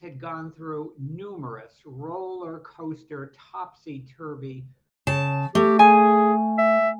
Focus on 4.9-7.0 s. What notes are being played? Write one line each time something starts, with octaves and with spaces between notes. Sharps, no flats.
C#3 A5
A3 G4
G#4 G#5
E5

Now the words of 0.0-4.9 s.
had gone through numerous roller coaster topsy-turvy